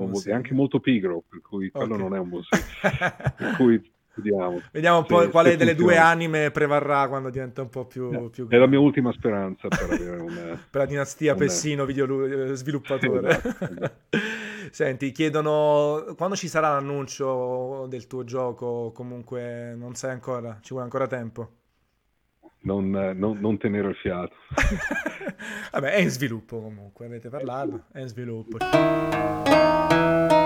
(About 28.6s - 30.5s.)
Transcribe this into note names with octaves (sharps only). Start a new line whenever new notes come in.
F#4
D#3 E4
G#2
C#4
E2 D#4
E3
D#4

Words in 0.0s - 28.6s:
buon segno. è anche molto pigro, per cui quello okay. non è un buon segno. per cui Vediamo. Vediamo un po' se, quale se delle funziona. due anime prevarrà quando diventa un po' più, yeah. più È la mia ultima speranza per avere una... per la dinastia una... Pessino, video eh, sviluppatore. esatto, esatto. Senti, chiedono quando ci sarà l'annuncio del tuo gioco, comunque non sai ancora, ci vuole ancora tempo non, non, non tenere il fiato. Vabbè, è in sviluppo comunque, avete parlato, è in sviluppo,